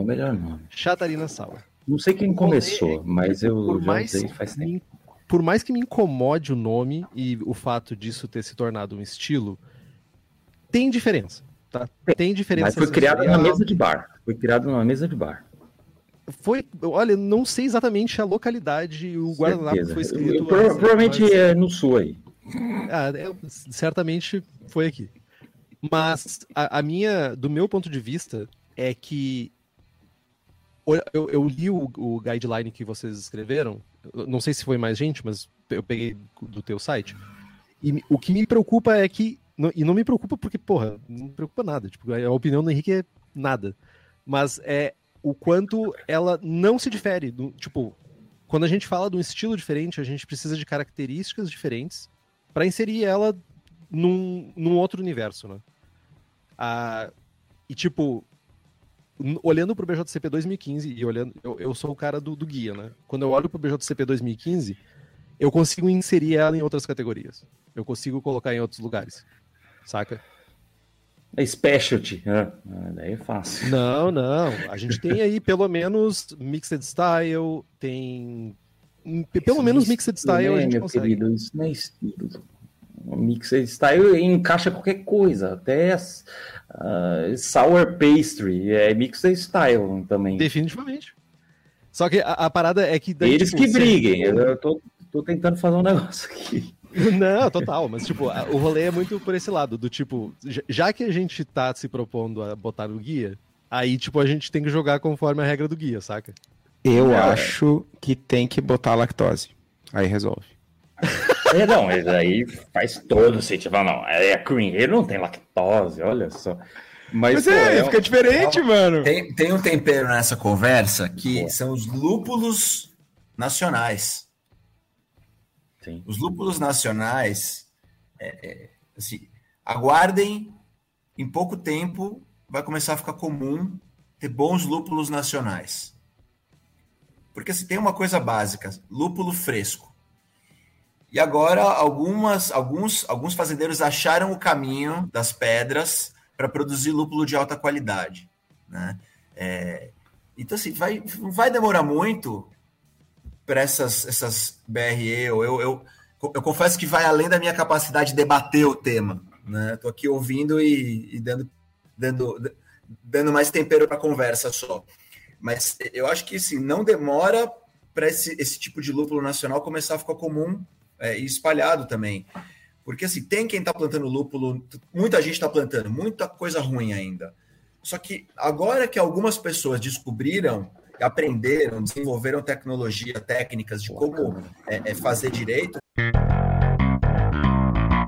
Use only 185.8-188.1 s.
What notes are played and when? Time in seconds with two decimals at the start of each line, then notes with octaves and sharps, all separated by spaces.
185.98 A#2
186.14 D#1
186.29 F1
186.61 F1
186.79 C2
187.02 D1
187.18 G#1
187.32 D2
187.43 C2
187.75 A1
187.90 A#1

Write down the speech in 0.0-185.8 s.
o melhor nome. Chatarina Sour. Não sei quem começou, mas eu já usei faz tempo. Me, por mais que me incomode o nome e o fato disso ter se tornado um estilo, tem diferença. Tá? Tem diferença. Mas foi criado na mesa de bar. Foi criado numa mesa de bar. Foi, olha, não sei exatamente a localidade e o guardanapo foi escrito. Pro, provavelmente é no sul aí. Ah, é, certamente foi aqui. Mas a, a minha, do meu ponto de vista, é que eu, eu li o, o, guideline que vocês escreveram. Não sei se foi mais gente, mas eu peguei do teu site. E o que me preocupa é que. E não me preocupa porque, porra, não me preocupa nada. Tipo, a opinião do Henrique é nada. Mas é o quanto ela não se difere. Do, tipo, quando a gente fala de um estilo diferente, a gente precisa de características diferentes para inserir ela num, num outro universo, né? Ah, e tipo, olhando pro BJCP 2015 e olhando, eu, eu sou o cara do, do, guia, né? Quando eu olho pro BJCP 2015, eu consigo inserir ela em outras categorias. Eu consigo colocar em outros lugares. Saca? É specialty, né? daí é fácil. Não, não. A gente tem aí pelo menos mixed style, tem pelo isso menos mixed style a gente meu consegue. Querido, isso não é estilo. Mixed style encaixa qualquer coisa, até as, uh, sour pastry é mixed style também. Definitivamente. Só que a, a parada é que. Daí, Eles tipo, que briguem, eu tô, tô tentando fazer um negócio aqui. Não, total, mas tipo, o rolê é muito por esse lado, do tipo, já que a gente tá se propondo a botar no guia, aí tipo, a gente tem que jogar conforme a regra do guia, saca? Eu é. acho que tem que botar lactose. Aí resolve. É, não, mas aí faz todo sentido. Não, é cream, ele não tem lactose, olha só. Mas, mas pô, é, é, fica diferente, mano. Tem, tem um tempero nessa conversa que pô. são os lúpulos nacionais. Sim. Os lúpulos nacionais, é, é, assim, aguardem, em pouco tempo vai começar a ficar comum ter bons lúpulos nacionais. Porque se assim, tem uma coisa básica, lúpulo fresco. E agora algumas, alguns, alguns fazendeiros acharam o caminho das pedras para produzir lúpulo de alta qualidade. Né? É, então, assim, vai, vai demorar muito para essas, essas BRE. Eu, eu, eu, eu, confesso que vai além da minha capacidade de debater o tema. Né? Estou aqui ouvindo e, e, dando, dando, dando mais tempero para a conversa só. Mas eu acho que assim, não demora para esse, esse tipo de lúpulo nacional começar a ficar comum é, e espalhado também. Porque assim, tem quem está plantando lúpulo, muita gente está plantando, muita coisa ruim ainda. Só que agora que algumas pessoas descobriram aprenderam, desenvolveram tecnologia, técnicas de como é, é, fazer direito,